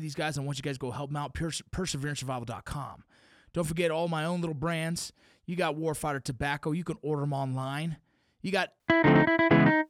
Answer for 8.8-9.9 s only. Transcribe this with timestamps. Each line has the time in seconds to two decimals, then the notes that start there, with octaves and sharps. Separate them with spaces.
8.90 E4
9.04 D3 F3 A3 C4 D#4
9.16 D#4
9.27 E4
9.39 E4
9.51 C#3 E3 G#3 B3 E4
9.66 D#4